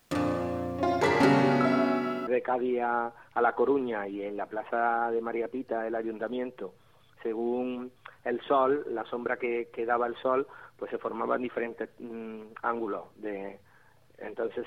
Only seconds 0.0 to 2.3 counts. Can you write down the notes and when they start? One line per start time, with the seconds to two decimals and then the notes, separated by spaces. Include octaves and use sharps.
0.11 F2 A#2 D4
0.78 C#4 F4
1.01 F#3 D4 G4 G#4 A#4 B6
1.20 C#3 G3 A3 B3 C#4 F#4
1.61 E5 E6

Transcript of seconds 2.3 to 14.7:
de Cádiz a, a La Coruña y en la plaza de María Pita, el ayuntamiento, según el sol, la sombra que, que daba el sol, pues se formaban diferentes mm, ángulos. De, entonces,